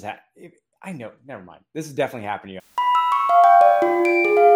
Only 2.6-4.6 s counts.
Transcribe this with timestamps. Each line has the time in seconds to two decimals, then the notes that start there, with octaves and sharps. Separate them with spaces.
2.78 B5
2.95 E6
3.12 C#6
3.29 F5
3.44 G5
3.61 D5
3.82 F4
4.05 D7
4.25 G#4
4.37 F5